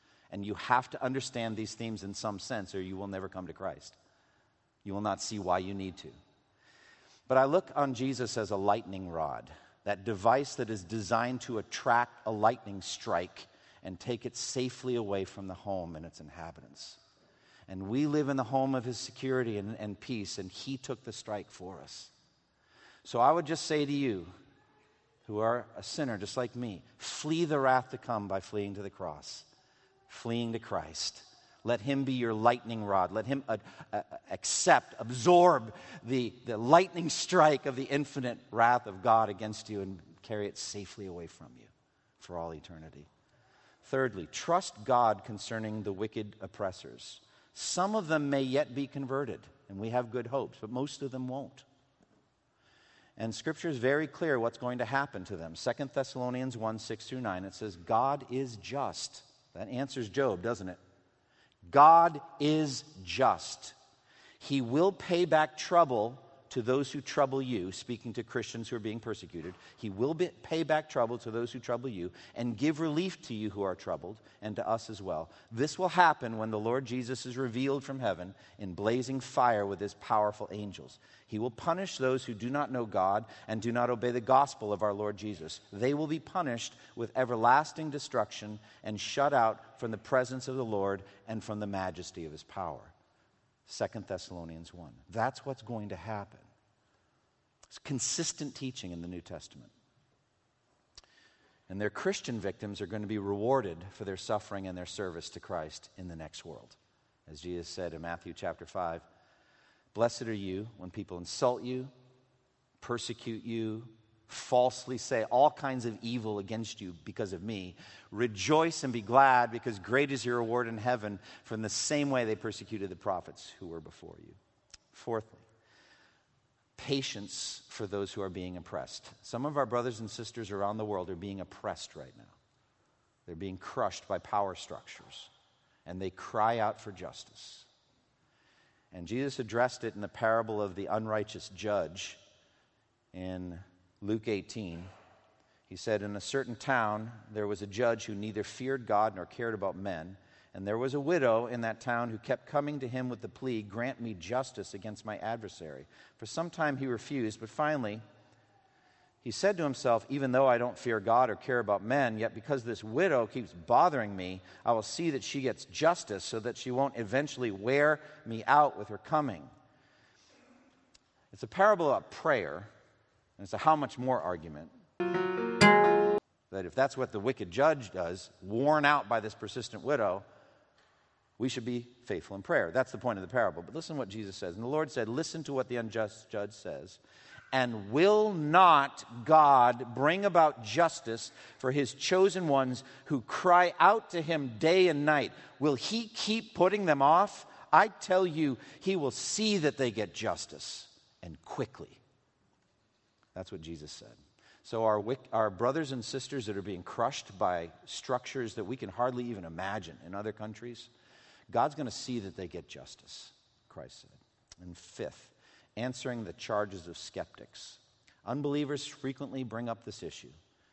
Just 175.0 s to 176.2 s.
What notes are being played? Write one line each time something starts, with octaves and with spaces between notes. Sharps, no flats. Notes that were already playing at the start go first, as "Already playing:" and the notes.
Already playing: F#3 F4
F#3
A#3
F#3 G#3
F4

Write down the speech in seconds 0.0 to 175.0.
and you have to understand these themes in some sense, or you will never come to Christ. You will not see why you need to. But I look on Jesus as a lightning rod, that device that is designed to attract a lightning strike and take it safely away from the home and its inhabitants. And we live in the home of his security and, and peace, and he took the strike for us. So I would just say to you, who are a sinner just like me, flee the wrath to come by fleeing to the cross, fleeing to Christ. Let him be your lightning rod. Let him uh, uh, accept, absorb the, the lightning strike of the infinite wrath of God against you and carry it safely away from you for all eternity. Thirdly, trust God concerning the wicked oppressors. Some of them may yet be converted, and we have good hopes, but most of them won't. And scripture is very clear what's going to happen to them. 2 Thessalonians 1 6 through 9, it says, God is just. That answers Job, doesn't it? God is just. He will pay back trouble to those who trouble you, speaking to Christians who are being persecuted. He will be, pay back trouble to those who trouble you and give relief to you who are troubled and to us as well. This will happen when the Lord Jesus is revealed from heaven in blazing fire with his powerful angels. He will punish those who do not know God and do not obey the gospel of our Lord Jesus. They will be punished with everlasting destruction and shut out from the presence of the Lord and from the majesty of his power. 2 Thessalonians 1. That's what's going to happen. It's consistent teaching in the New Testament. And their Christian victims are going to be rewarded for their suffering and their service to Christ in the next world. As Jesus said in Matthew chapter 5 Blessed are you when people insult you, persecute you, falsely say all kinds of evil against you because of me. Rejoice and be glad, because great is your reward in heaven from the same way they persecuted the prophets who were before you. Fourthly, patience for those who are being oppressed. Some of our brothers and sisters around the world are being oppressed right now. They're being crushed by power structures, and they cry out for justice. And Jesus addressed it in the parable of the unrighteous judge in Luke 18, he said, In a certain town there was a judge who neither feared God nor cared about men. And there was a widow in that town who kept coming to him with the plea, Grant me justice against my adversary. For some time he refused, but finally he said to himself, Even though I don't fear God or care about men, yet because this widow keeps bothering me, I will see that she gets justice so that she won't eventually wear me out with her coming. It's a parable about prayer and it's a how much more argument